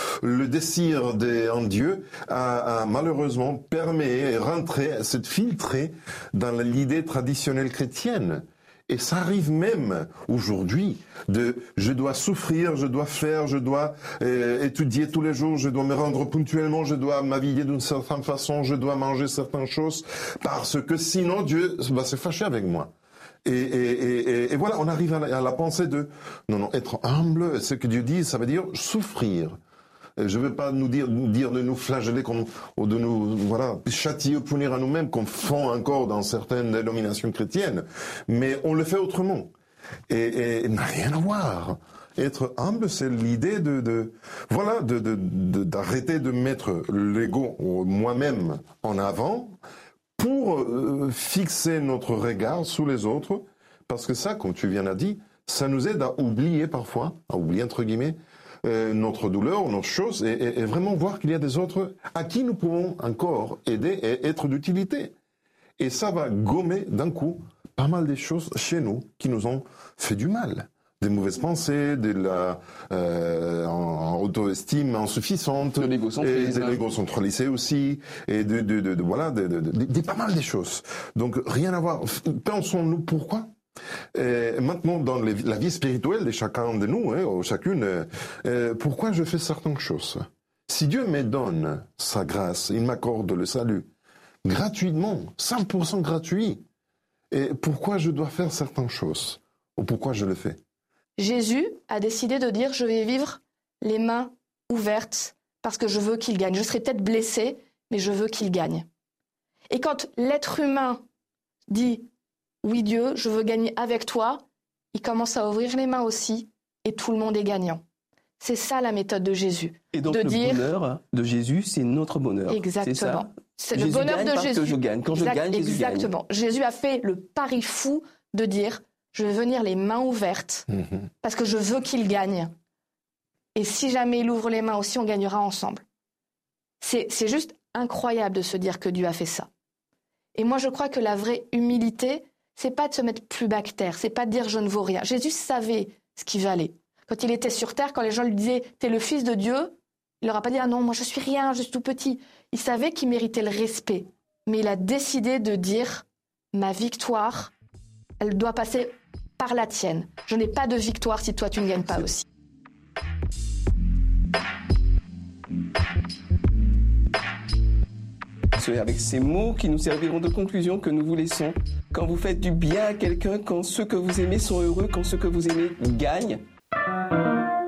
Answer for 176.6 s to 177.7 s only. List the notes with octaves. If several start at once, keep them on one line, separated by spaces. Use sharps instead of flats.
D5 E5
F#3
E3 D#4 F5
A#3 D#4
F4